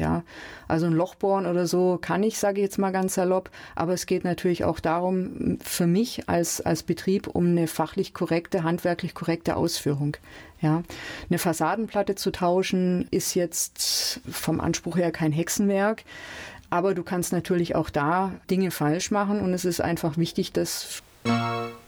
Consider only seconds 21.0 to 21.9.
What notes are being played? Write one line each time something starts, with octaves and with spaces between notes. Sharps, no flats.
A#2 A#3 C#6 E6